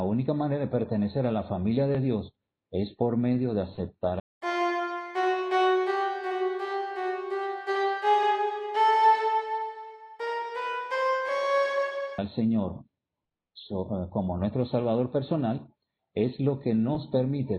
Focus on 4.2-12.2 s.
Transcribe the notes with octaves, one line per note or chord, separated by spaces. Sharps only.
F4
F#4
F#4
G4
F#4
G4
F#4
G4
G4
G#4
A4
A#4
B4
C5
C#5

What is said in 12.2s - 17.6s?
al Señor eh, como nuestro Salvador personal, es lo que nos permite